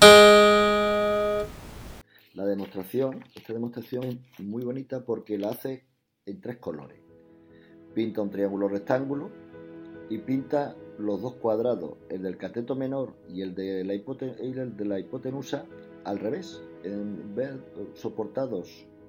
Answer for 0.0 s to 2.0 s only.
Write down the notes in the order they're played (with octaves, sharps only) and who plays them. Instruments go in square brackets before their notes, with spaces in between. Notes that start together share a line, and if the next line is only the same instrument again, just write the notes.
[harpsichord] G#3 G5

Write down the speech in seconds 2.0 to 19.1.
La demostración, esta demostración es muy bonita porque la hace en tres colores. Pinta un triángulo rectángulo y pinta los dos cuadrados, el del cateto menor y el de la, hipotenusa, al revés, en vez soportados